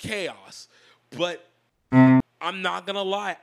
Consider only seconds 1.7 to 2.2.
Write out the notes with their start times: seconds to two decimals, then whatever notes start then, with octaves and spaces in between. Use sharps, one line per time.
1.93 C3